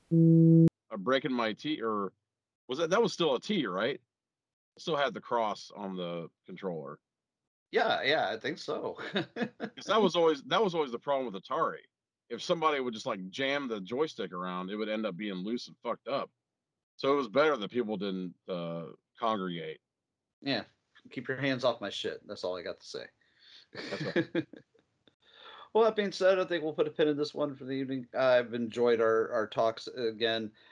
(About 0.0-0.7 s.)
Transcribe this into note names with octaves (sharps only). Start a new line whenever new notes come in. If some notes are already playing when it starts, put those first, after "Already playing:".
E3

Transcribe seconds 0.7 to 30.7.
uh breaking my T or was that that was still a T, right? Still had the cross on the controller. Yeah, yeah, I think so. Because that was always that was always the problem with Atari. If somebody would just like jam the joystick around, it would end up being loose and fucked up. So it was better that people didn't uh, congregate. yeah, keep your hands off my shit. That's all I got to say. well, that being said, I think we'll put a pin in this one for the evening. I've enjoyed our our talks again.